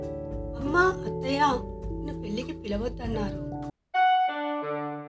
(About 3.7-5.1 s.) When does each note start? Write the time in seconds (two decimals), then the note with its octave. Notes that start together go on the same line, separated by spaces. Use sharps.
3.94 F#5
4.28 D4
4.62 D3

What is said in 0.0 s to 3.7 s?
అమ్మ అత్తయ్య నన్ను పెళ్ళికి పిలవద్దన్నారు.